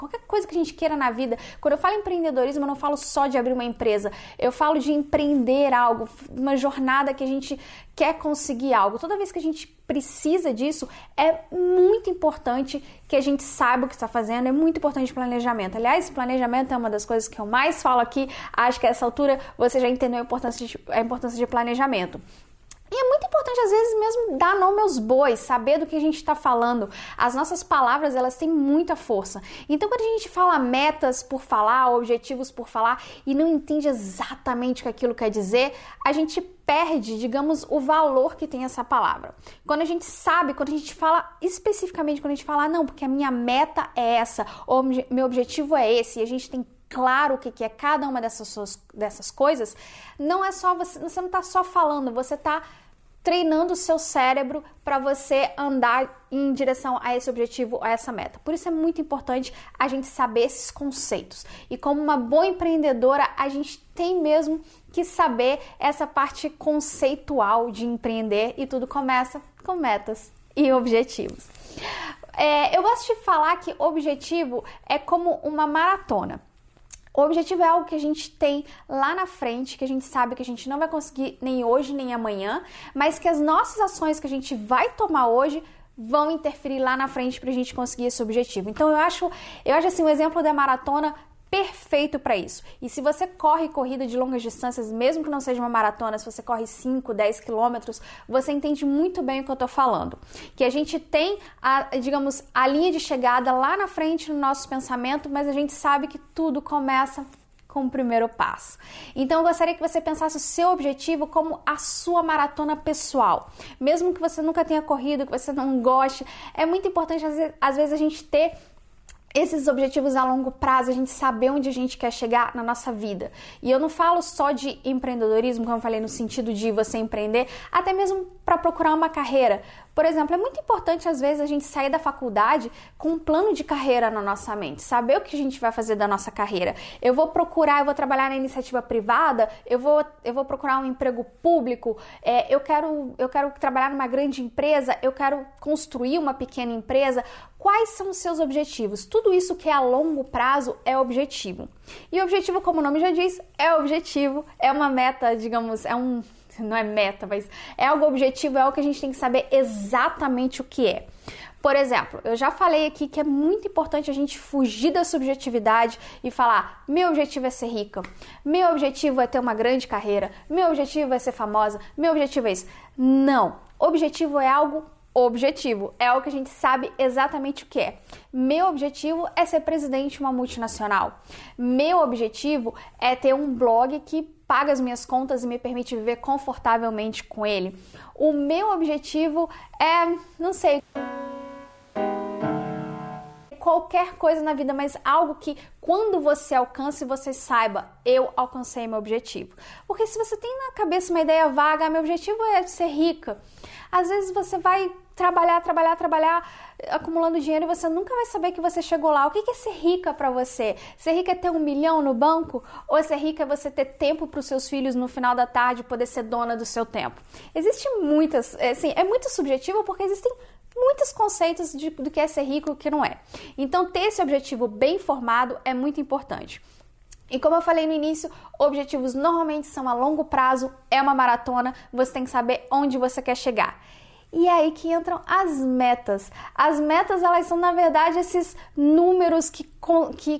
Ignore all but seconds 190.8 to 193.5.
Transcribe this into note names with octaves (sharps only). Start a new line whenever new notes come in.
B3 C#4
G#3 B3 D#4 G4
B1 D3 D#3 A3